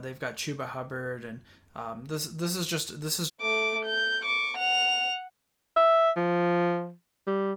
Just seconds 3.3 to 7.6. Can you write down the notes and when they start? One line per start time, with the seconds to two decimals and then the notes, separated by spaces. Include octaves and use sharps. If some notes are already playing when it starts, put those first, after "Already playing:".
3.41 A3 D6
3.85 G6
4.23 C#6 D6
4.57 F#5 F7
5.77 E5
6.16 F3
7.27 G3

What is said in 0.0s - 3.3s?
they've got Chuba Hubbard, and um, this this is just this is